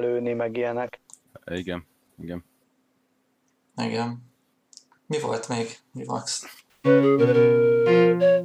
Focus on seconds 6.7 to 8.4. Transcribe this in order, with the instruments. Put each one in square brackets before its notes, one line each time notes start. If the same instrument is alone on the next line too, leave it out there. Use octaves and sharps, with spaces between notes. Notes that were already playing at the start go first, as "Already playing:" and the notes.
[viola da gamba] C#3 C#4 [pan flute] B4
[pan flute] G#4
[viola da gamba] B2 B3 [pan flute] A#4
[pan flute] B4
A#4
[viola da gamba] F3 F4
[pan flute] C#5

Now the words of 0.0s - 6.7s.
lőni, meg ilyenek. Igen, igen. Igen. Mi volt még, Rivax?